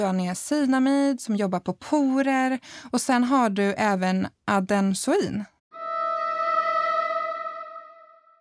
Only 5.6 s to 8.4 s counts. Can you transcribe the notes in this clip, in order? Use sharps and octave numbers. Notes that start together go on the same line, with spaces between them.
D#5 E5